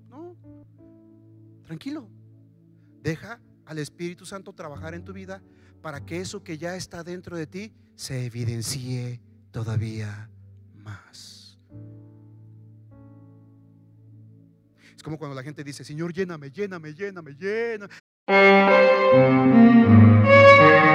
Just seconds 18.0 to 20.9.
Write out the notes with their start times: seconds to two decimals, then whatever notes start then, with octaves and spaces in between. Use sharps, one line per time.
18.29 G3
18.70 C5
19.12 C3
19.48 A#3
19.86 G#2
20.26 C#5
20.61 D#3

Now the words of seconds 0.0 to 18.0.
No, tranquilo. Deja al Espíritu Santo trabajar en tu vida para que eso que ya está dentro de ti se evidencie todavía más. Es como cuando la gente dice, Señor, lléname, lléname, lléname, lléname.